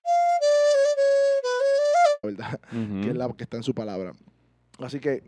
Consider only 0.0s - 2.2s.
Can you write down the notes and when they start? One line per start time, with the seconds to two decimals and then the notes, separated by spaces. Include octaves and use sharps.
0.06 F5
0.40 D5
0.74 C#5
0.85 D5
0.96 C#5
1.43 B4
1.60 C#5
1.78 D5
1.94 F5
2.05 D5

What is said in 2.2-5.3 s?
verdad, que es la que está en su palabra. Así que